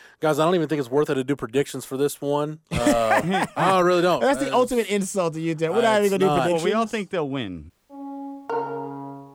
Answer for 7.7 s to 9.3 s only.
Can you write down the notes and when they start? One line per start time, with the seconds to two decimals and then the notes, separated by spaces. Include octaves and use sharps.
7.91 C#4
8.49 C#3 A#4